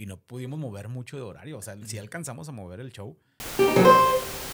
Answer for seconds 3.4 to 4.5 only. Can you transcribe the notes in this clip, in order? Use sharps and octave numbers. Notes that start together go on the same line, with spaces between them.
G4
D#4
F#3
C5